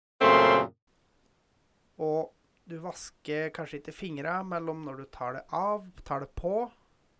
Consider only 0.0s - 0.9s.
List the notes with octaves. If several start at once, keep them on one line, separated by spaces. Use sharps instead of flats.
F#2 A#2 C#3 A3 C4 C6